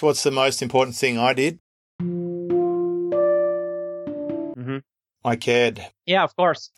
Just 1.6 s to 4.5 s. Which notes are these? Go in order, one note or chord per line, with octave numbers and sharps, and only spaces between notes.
F3
F4
D5
D4
E4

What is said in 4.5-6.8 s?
Mhm. I cared. Yeah, of course.